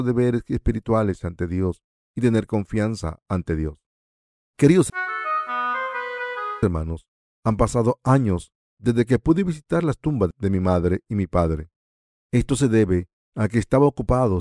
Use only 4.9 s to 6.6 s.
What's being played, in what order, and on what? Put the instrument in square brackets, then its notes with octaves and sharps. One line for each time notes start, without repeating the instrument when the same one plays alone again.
[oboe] F#4
A4
D#5
B3
C5
B4
B4
G#4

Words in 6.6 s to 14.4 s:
hermanos, han pasado años desde que pude visitar las tumbas de mi madre y mi padre. Esto se debe a que estaba ocupado